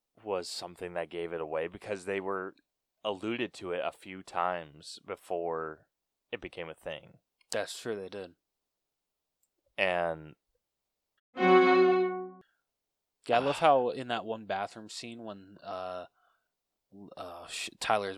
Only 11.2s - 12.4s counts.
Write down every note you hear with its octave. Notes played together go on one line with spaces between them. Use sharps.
F#3 C4 F#4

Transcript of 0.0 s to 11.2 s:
was something that gave it away because they were alluded to it a few times before it became a thing. that's true. They did. And